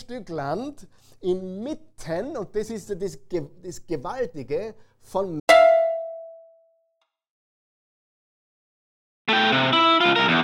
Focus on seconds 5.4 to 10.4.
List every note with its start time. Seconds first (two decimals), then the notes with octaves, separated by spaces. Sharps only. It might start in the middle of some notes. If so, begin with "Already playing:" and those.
5.49 E5 F5
9.29 A3 G5
9.52 C3
9.73 E4
10.01 C#2 F4
10.16 C2 A#4
10.28 E2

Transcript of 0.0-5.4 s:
Stück Land inmitten, und das ist das, das Gewaltige, von